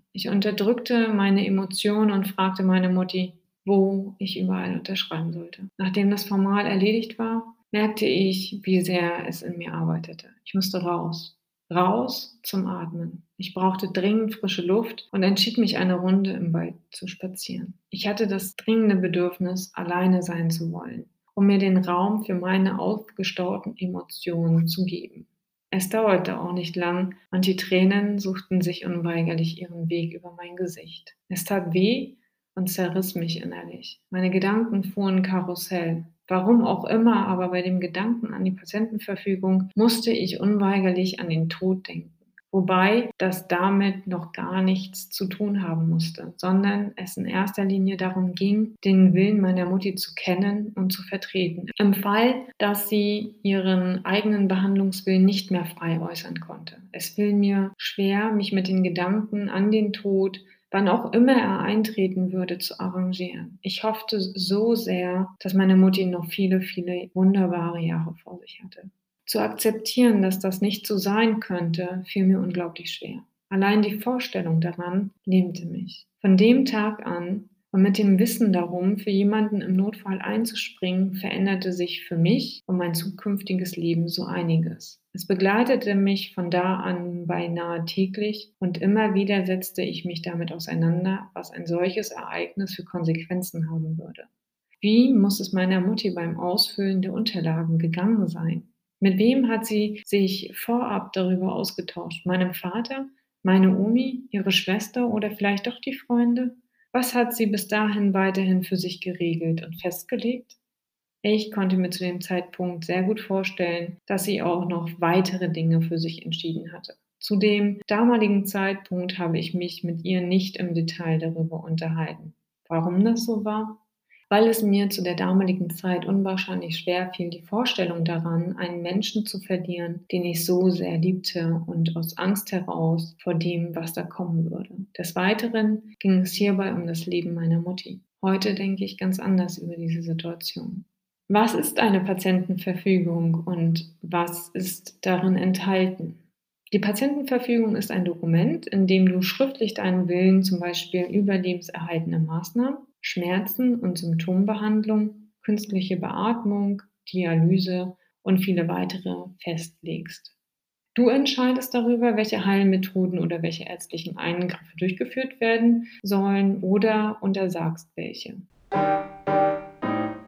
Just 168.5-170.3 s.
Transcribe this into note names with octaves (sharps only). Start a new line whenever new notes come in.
D#3 G3 D4 G4
D#3 G3 D4 G4
A2 G3 C4 D#4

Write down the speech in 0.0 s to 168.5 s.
Ich unterdrückte meine Emotionen und fragte meine Mutti, wo ich überall unterschreiben sollte. Nachdem das formal erledigt war, merkte ich, wie sehr es in mir arbeitete. Ich musste raus. Raus zum Atmen. Ich brauchte dringend frische Luft und entschied mich, eine Runde im Wald zu spazieren. Ich hatte das dringende Bedürfnis, alleine sein zu wollen, um mir den Raum für meine aufgestauten Emotionen zu geben. Es dauerte auch nicht lang und die Tränen suchten sich unweigerlich ihren Weg über mein Gesicht. Es tat weh und zerriss mich innerlich. Meine Gedanken fuhren Karussell. Warum auch immer, aber bei dem Gedanken an die Patientenverfügung musste ich unweigerlich an den Tod denken. Wobei das damit noch gar nichts zu tun haben musste, sondern es in erster Linie darum ging, den Willen meiner Mutti zu kennen und zu vertreten. Im Fall, dass sie ihren eigenen Behandlungswillen nicht mehr frei äußern konnte. Es fiel mir schwer, mich mit den Gedanken an den Tod, wann auch immer er eintreten würde, zu arrangieren. Ich hoffte so sehr, dass meine Mutti noch viele, viele wunderbare Jahre vor sich hatte. Zu akzeptieren, dass das nicht so sein könnte, fiel mir unglaublich schwer. Allein die Vorstellung daran lähmte mich. Von dem Tag an und mit dem Wissen darum, für jemanden im Notfall einzuspringen, veränderte sich für mich und mein zukünftiges Leben so einiges. Es begleitete mich von da an beinahe täglich und immer wieder setzte ich mich damit auseinander, was ein solches Ereignis für Konsequenzen haben würde. Wie muss es meiner Mutti beim Ausfüllen der Unterlagen gegangen sein? Mit wem hat sie sich vorab darüber ausgetauscht? Meinem Vater, meine Omi, ihre Schwester oder vielleicht doch die Freunde? Was hat sie bis dahin weiterhin für sich geregelt und festgelegt? Ich konnte mir zu dem Zeitpunkt sehr gut vorstellen, dass sie auch noch weitere Dinge für sich entschieden hatte. Zu dem damaligen Zeitpunkt habe ich mich mit ihr nicht im Detail darüber unterhalten. Warum das so war? Weil es mir zu der damaligen Zeit unwahrscheinlich schwer fiel, die Vorstellung daran, einen Menschen zu verlieren, den ich so sehr liebte und aus Angst heraus vor dem, was da kommen würde. Des Weiteren ging es hierbei um das Leben meiner Mutti. Heute denke ich ganz anders über diese Situation. Was ist eine Patientenverfügung und was ist darin enthalten? Die Patientenverfügung ist ein Dokument, in dem du schriftlich deinen Willen, zum Beispiel über lebenserhaltende Maßnahmen, Schmerzen und Symptombehandlung, künstliche Beatmung, Dialyse und viele weitere festlegst. Du entscheidest darüber, welche Heilmethoden oder welche ärztlichen Eingriffe durchgeführt werden sollen oder untersagst welche.